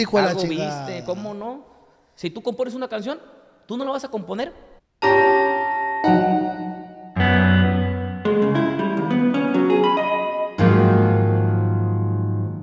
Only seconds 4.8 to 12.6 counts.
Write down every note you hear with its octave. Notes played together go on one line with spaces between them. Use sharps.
C#4 G4 A5 A#5 A#6
F#3 D#4 F#5
F#2 B3
G#3
C#3
E4
G3
D#2
B3
C#4
F#3
G#4
B5
D#5
G#2 D#3 F3 F#3 A#3 F4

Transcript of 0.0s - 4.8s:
hijo de la algo viste, ¿cómo no? Si tú compones una canción, tú no la vas a componer